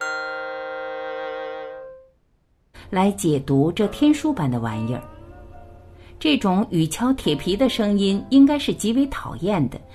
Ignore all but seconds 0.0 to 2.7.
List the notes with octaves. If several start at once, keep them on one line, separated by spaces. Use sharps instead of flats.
D#3 C5 F6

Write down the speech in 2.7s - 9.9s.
来解读这天书般的玩意儿。这种雨敲铁皮的声音，应该是极为讨厌的，